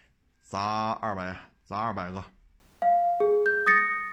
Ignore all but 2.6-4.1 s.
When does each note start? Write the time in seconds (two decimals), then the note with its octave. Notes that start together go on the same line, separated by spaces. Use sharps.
2.82 F5
3.20 G#4
3.46 G6
3.66 D#6 A6 A#6 C#7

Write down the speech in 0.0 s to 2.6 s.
砸二百，砸二百个，